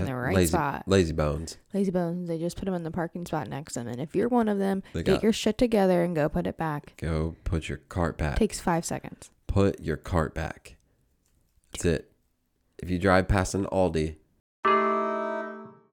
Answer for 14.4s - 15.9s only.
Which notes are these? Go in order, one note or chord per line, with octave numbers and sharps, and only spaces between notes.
A3 D#4 E4 G4 G#4 D6